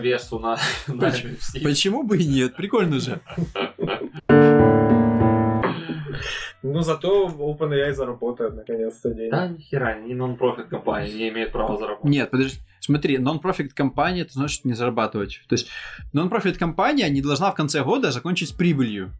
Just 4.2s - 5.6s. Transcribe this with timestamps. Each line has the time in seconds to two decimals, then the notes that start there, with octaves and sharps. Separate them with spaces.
4.29 D3 A#3
4.59 A2
4.89 A#3
5.20 A2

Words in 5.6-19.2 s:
Ну, зато OpenAI заработает наконец-то денег. Да, нихера, не нон-профит компания, не имеет права заработать. Нет, подожди. Смотри, non-profit компания, это значит не зарабатывать. То есть non-profit компания не должна в конце года закончить с прибылью.